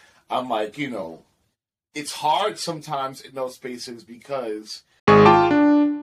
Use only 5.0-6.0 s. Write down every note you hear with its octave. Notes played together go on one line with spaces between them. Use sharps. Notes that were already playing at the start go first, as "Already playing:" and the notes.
G#1 G#3 G#4 C#6
F4 G5 A5 D6
D4